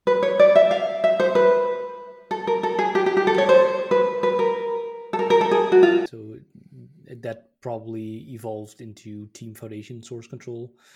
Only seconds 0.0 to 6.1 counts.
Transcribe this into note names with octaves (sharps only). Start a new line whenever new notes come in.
B4
C#5
D5
E5
F5
E5
C5
B4
A4
A#4
A4
G#4
G4
G4
G4
A4
C#5
C5
B4
B4
A#4
A4
A#4
A#4
A4
G#4
F#4
F4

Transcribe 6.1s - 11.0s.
So that probably evolved into Team Foundation source control,